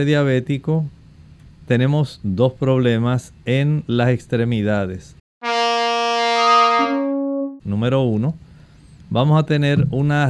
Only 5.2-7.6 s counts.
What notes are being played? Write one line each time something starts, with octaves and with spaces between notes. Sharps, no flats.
A#3
D#6
C#4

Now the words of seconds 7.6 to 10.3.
Número uno, vamos a tener una